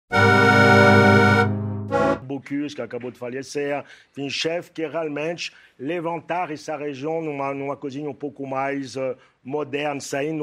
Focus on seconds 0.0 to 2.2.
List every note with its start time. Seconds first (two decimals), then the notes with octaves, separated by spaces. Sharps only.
0.12 G#2 C3 G3 A#4 F#5
1.91 D2 E3 C#4